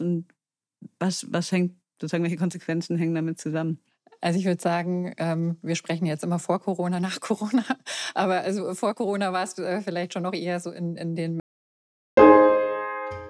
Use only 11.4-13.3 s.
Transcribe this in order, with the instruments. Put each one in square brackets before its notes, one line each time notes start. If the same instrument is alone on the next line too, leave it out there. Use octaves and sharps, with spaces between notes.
[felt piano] D#4 G#4 C5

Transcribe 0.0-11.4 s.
Und was, was hängt, sozusagen, welche Konsequenzen hängen damit zusammen? Also ich würde sagen, ähm, wir sprechen jetzt immer vor Corona, nach Corona. Aber also vor Corona war es äh, vielleicht schon noch eher so in, in dem